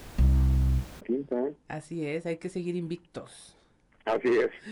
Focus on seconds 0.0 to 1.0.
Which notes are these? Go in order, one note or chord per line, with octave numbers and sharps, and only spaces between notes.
C2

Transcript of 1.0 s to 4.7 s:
quinta, ¿eh? Así es, hay que seguir invictos. Así es.